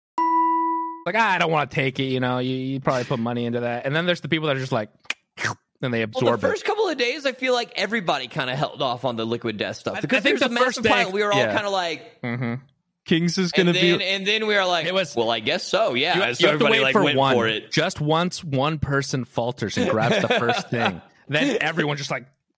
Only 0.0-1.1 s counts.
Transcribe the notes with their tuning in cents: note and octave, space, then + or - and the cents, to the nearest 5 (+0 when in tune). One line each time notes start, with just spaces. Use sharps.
E4 +0 B5 +0